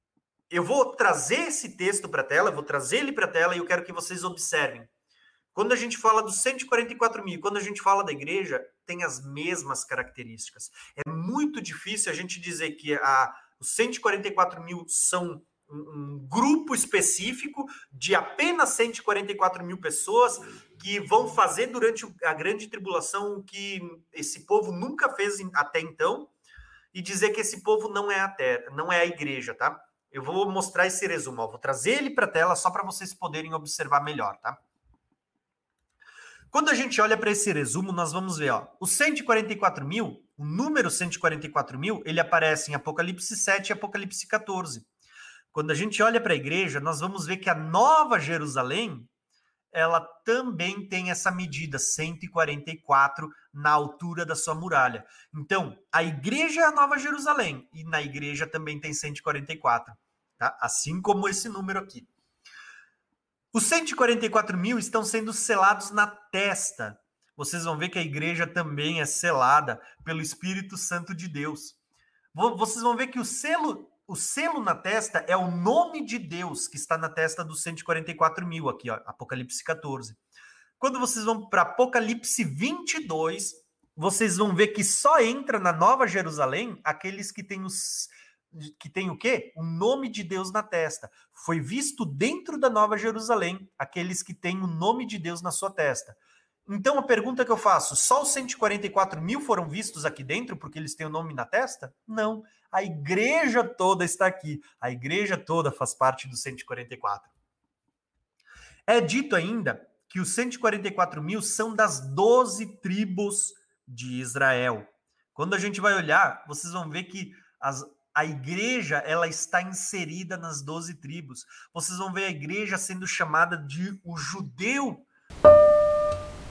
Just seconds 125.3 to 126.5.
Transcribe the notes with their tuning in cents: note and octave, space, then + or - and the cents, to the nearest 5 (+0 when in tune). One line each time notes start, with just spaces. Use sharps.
D5 +30